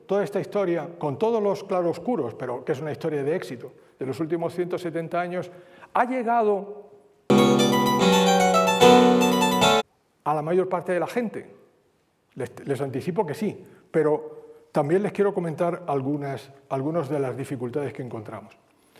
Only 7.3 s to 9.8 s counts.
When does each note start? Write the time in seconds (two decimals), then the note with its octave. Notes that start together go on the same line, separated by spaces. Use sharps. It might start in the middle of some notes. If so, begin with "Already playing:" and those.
Already playing: C#2 B2 G3
7.38 C#5
7.59 D5
7.72 B5
7.86 B5
8.00 G2 F#3 C#4
8.12 A5
8.26 G5
8.40 F#5
8.54 E5
8.67 A5
8.80 F#2 D3 F#3 B3 A5
9.21 A5
9.32 B5
9.41 A5
9.51 B5
9.62 D3 A3 C#4 A5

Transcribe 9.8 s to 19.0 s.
a la mayor parte de la gente. Les, anticipo que sí, pero también les quiero comentar algunas, de las dificultades que encontramos.